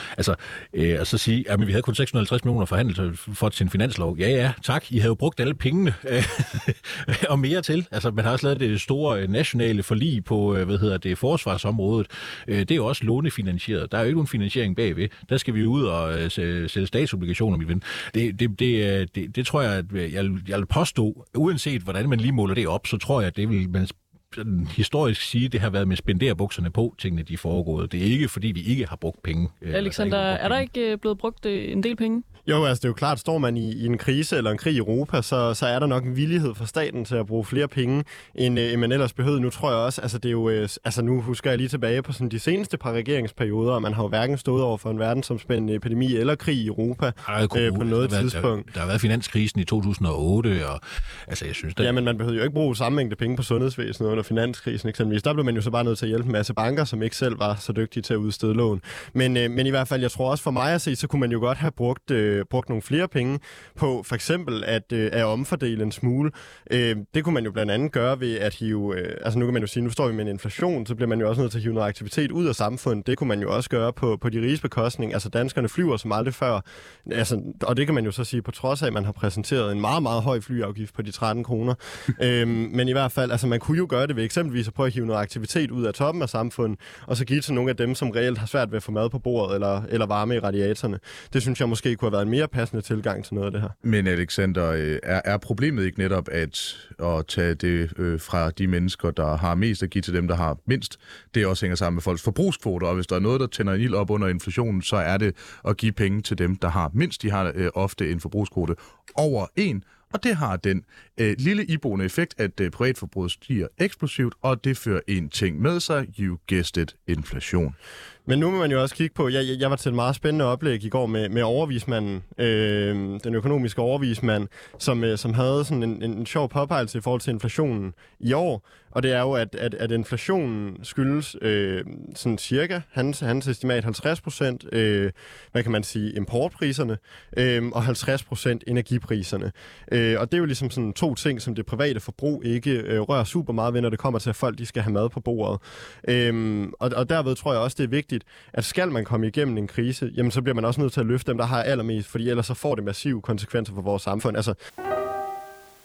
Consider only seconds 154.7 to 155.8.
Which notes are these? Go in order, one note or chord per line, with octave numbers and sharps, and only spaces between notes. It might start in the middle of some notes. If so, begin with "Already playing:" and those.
F#4
G4
D#5
G4